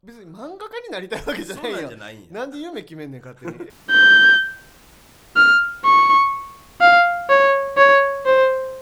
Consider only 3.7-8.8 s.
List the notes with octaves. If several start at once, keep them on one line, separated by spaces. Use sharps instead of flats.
G6
F6
C#6
F5
C#5
C#5
C5